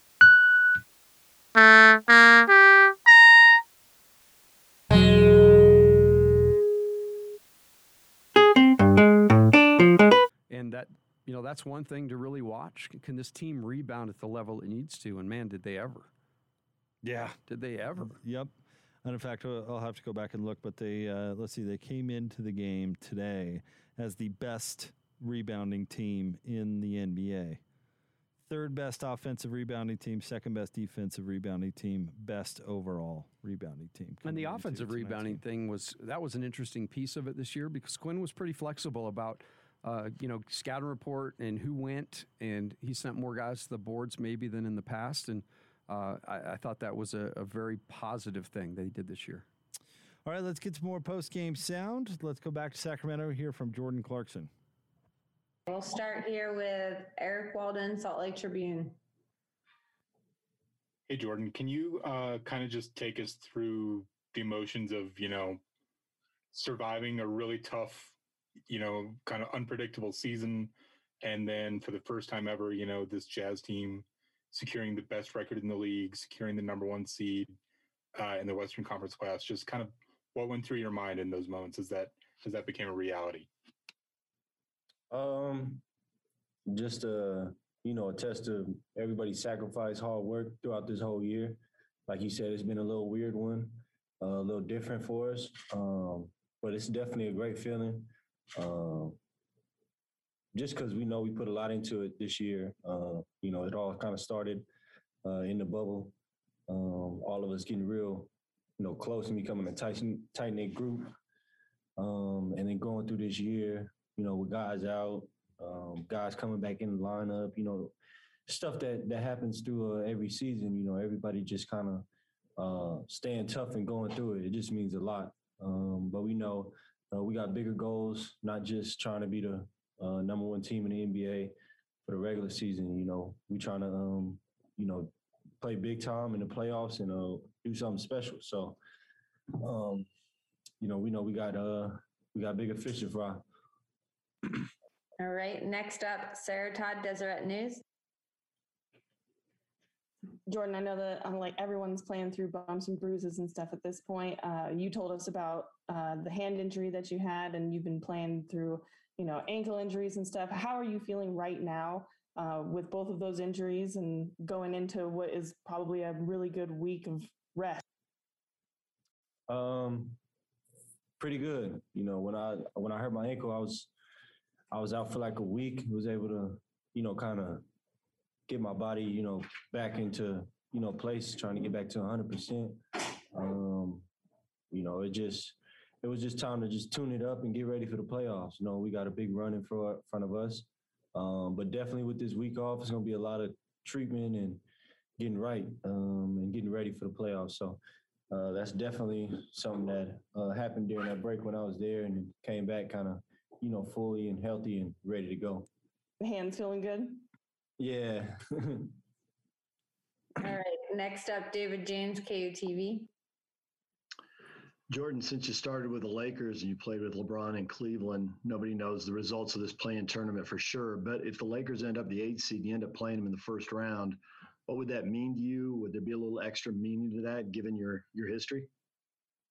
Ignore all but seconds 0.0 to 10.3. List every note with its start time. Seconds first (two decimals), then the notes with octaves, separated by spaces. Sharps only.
0.21 F#6
1.56 A3
2.09 A#3
2.49 G4
3.07 A#5
4.91 E1 F#3 G#3
8.36 G#4
8.56 C4
8.79 G2
8.97 G#3
9.30 A2
9.53 D4
9.80 F3
9.99 G#3
10.11 B4